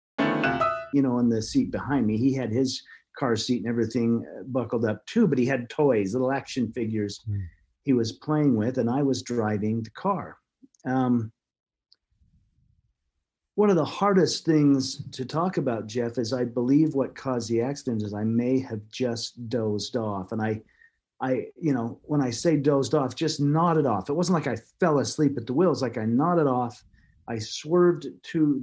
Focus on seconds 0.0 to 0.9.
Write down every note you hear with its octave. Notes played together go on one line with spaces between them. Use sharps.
D3 D#3 F3 A3 B3 C#4
D2 C3 F4 F#6 E7
E5 D#6 E6